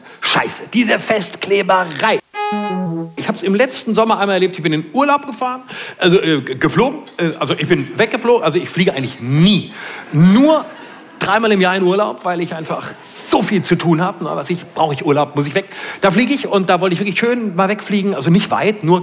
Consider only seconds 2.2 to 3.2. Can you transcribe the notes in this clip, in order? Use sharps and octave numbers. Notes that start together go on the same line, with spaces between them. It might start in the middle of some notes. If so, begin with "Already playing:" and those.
G#4
G#3
F#3
E3